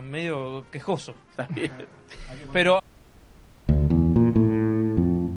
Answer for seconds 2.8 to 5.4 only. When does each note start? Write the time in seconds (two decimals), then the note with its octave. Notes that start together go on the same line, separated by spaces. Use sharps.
3.69 D2
3.90 E2
4.16 A#2
4.36 A2
4.97 F2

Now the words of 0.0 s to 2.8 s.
medio quejoso. Está bien. Pero